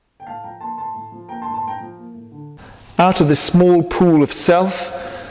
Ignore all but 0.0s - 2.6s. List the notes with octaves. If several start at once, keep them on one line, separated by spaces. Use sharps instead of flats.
G5
A2 F5 A5
F3 G5 A#5
A#3 A5 C6
A2 A5 C6
A2
F3
A#3 G5 A#5
A5 C6
A2
A5 C6
A2 G5 A#5
F3
A#3
A2
D3